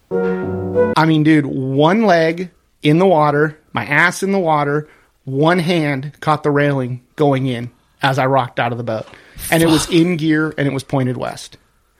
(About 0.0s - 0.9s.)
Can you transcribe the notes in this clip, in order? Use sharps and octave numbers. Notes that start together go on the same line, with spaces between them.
F#3 A#4
G2
A3 B4